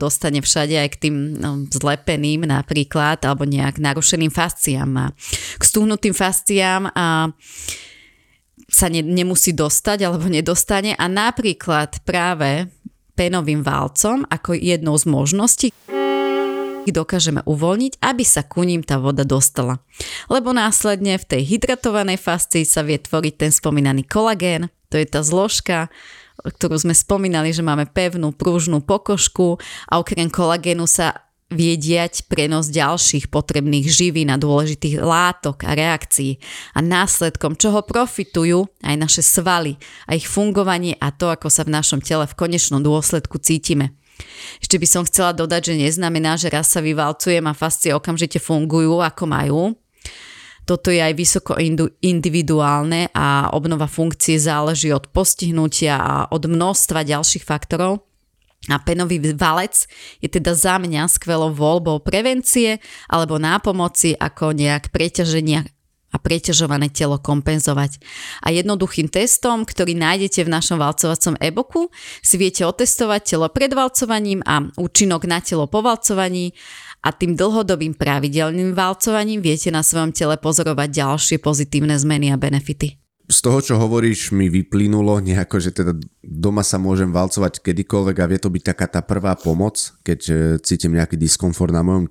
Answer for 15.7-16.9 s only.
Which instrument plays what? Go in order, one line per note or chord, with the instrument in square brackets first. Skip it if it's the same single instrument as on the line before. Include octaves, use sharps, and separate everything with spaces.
[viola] C#4 [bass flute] G4